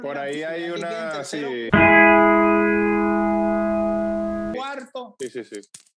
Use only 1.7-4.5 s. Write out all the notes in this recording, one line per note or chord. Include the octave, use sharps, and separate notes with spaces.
G#3 E4 G#4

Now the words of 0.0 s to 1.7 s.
Por ahí hay una- tercero sí.